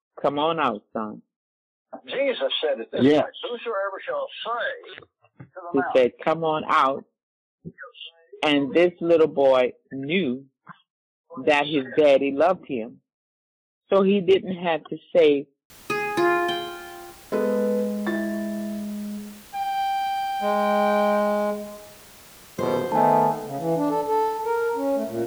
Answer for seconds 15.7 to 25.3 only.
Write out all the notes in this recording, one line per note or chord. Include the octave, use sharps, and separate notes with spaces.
G#4
F4
G5
G#3 B3 A4 B4
E4 A6
G5
G#3
D#1 B1 E2 B2 C5
D#3 A3 B3 G#5 A5
C#3
E3
D4
A4
A4
A#4
C#4
A3
A#2